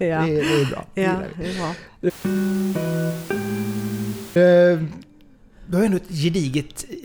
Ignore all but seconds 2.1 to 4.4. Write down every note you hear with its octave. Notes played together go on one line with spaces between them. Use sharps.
G3 F#4
E3 E4 F#4 B4 D#5
A2 G#3 G4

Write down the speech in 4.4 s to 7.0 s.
Eh, Du har ändå ett gediget